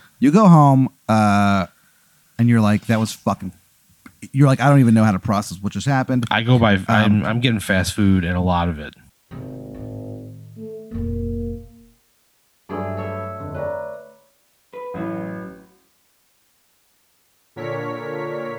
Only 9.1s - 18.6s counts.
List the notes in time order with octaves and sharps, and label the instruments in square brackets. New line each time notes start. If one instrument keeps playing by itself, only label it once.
[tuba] G#1 [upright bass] C3 A3
[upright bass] A2 D#3
[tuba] A3
[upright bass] F1 A#2 [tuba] A#3
[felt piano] G2 F#3 [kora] A3 G#4 D5
[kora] A4 C#5 E5
[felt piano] F1 D3
[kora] B4 [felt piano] C#5 D5 A#5
[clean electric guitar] B4
[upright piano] A1 [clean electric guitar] F#2 F#3 B4
[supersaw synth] A#2 D3 A#4 C#5 B6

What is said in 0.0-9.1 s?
You go home, uh, and you're like, "That was fucking." You're like, "I don't even know how to process what just happened." I go by. I'm Um, I'm getting fast food and a lot of it